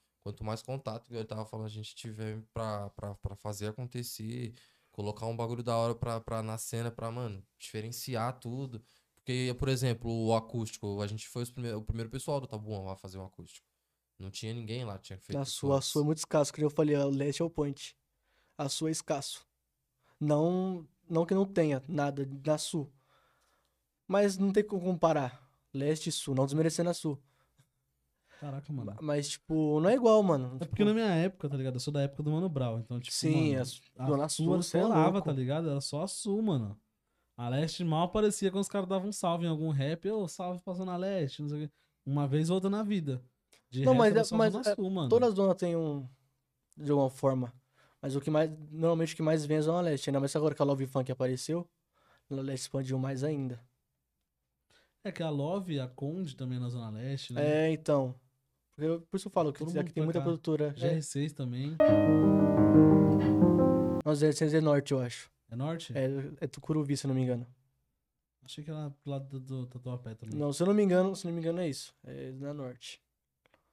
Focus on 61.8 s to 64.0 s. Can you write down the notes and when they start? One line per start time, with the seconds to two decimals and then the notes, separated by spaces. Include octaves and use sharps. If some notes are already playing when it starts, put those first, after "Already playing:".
Already playing: D4 D#5
61.88 G#2
62.06 D#3
62.23 G3
62.39 D4
62.57 G#2
62.74 D#3
62.91 G3
63.08 G#2
63.25 G#2
63.41 F3
63.58 C4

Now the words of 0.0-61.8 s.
quanto mais contato, que eu tava falando, a gente tiver pra, pra, pra fazer acontecer, colocar um bagulho da hora pra, pra, na cena pra, mano, diferenciar tudo. Porque, por exemplo, o acústico, a gente foi o primeiro pessoal do Tabuão lá fazer um acústico. Não tinha ninguém lá, tinha feito A sua, a sua é muito escasso, que eu falei, o leste é o point. A sua é escasso. Não, não que não tenha nada na sul. Mas não tem como comparar. Leste e sul, não desmerecendo a sul. Caraca, mano. Mas, tipo, não é igual, mano. É porque na minha época, tá ligado? Eu sou da época do Mano Brown, então, tipo, Sim, mano, a, a Dona Sul, você é solava, louco. tá ligado? Era só a Sul, mano. A Leste mal aparecia quando os caras davam um salve em algum rap. Ô, salve pra Zona Leste, não sei o quê. Uma vez ou outra na vida. De Não, resto, mas é- mas Zona é- Sul, mano. Todas as zonas têm um. De alguma forma. Mas o que mais. Normalmente o que mais vem é a Zona Leste. Ainda mais agora que a Love Funk apareceu. A Leste expandiu mais ainda. É que a Love e a Conde também é na Zona Leste, né? É, então. Eu- por isso eu falo que Todo aqui tem muita cá. produtora. Já, GR6 também.